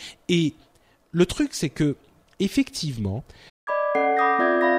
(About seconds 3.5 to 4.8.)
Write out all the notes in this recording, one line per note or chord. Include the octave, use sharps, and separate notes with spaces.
D5 D#5 B5 D6 G#6
C#4 A4 F#5 C7
B5 D6 D#6 G6 A#6
C4 F4 D5 E5 G6 G#6
D5 F5 B5 A#6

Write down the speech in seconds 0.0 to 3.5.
Et le truc, c'est que effectivement,